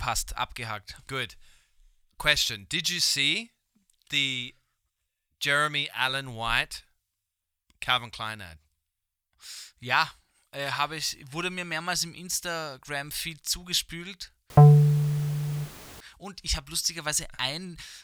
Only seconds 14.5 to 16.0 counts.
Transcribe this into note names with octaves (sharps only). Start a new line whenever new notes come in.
D3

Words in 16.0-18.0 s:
Und ich habe lustigerweise ein